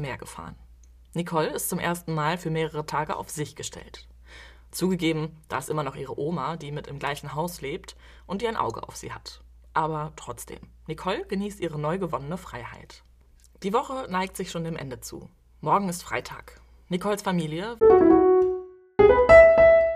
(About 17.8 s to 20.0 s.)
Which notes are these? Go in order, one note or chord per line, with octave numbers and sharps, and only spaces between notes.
A4
F#4
E4
F#4
G#4
B4
E5
E5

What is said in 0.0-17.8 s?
Meer gefahren. Nicole ist zum ersten Mal für mehrere Tage auf sich gestellt. Zugegeben, da ist immer noch ihre Oma, die mit im gleichen Haus lebt und die ein Auge auf sie hat. Aber trotzdem, Nicole genießt ihre neu gewonnene Freiheit. Die Woche neigt sich schon dem Ende zu. Morgen ist Freitag. Nicoles Familie